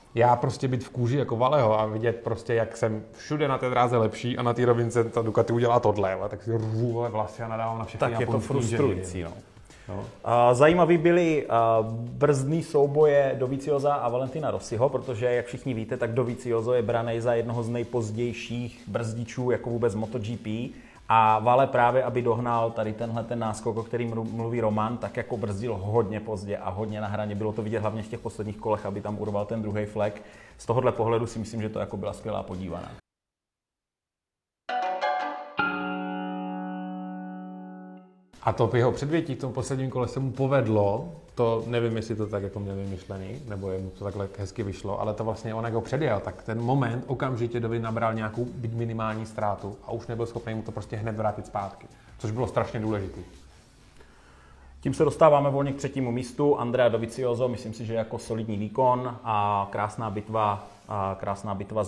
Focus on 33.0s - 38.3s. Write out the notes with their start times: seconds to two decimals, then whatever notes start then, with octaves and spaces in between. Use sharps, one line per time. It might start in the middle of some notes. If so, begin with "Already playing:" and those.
34.69 G3 B3 F#5
34.82 F#3 G3
35.01 C5 D5 F#5 G#5
35.19 G3 B3 D4
35.59 F#3 D4 G#4 G#5 F6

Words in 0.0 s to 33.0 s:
já prostě být v kůži jako Valeho a vidět prostě, jak jsem všude na té dráze lepší a na té rovince ta Ducati udělá tohle, a tak si rvu vole, vlasy a nadávám na všechny Tak je to frustrující, no. No. A Zajímavý byly brzdný souboje Dovizioza a Valentina Rossiho, protože, jak všichni víte, tak Dovizioso je braný za jednoho z nejpozdějších brzdičů jako vůbec MotoGP. A Vale právě, aby dohnal tady tenhle ten náskok, o kterým mlu- mluví Roman, tak jako brzdil hodně pozdě a hodně na hraně. Bylo to vidět hlavně v těch posledních kolech, aby tam urval ten druhý flek. Z tohohle pohledu si myslím, že to jako byla skvělá podívaná.